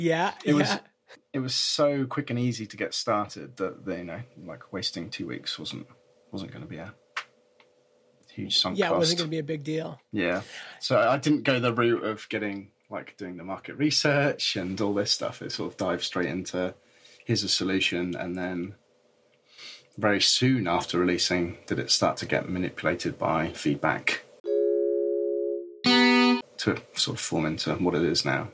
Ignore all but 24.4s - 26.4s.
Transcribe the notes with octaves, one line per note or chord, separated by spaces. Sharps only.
F4 G#4 C#5
B3 G4 A#5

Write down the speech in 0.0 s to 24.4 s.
Yeah, It was- yeah. It was so quick and easy to get started that you know, like wasting two weeks wasn't wasn't going to be a huge sunk cost. yeah, it wasn't going to be a big deal. Yeah. So I didn't go the route of getting like doing the market research and all this stuff. It sort of dived straight into here's a solution and then very soon after releasing did it start to get manipulated by feedback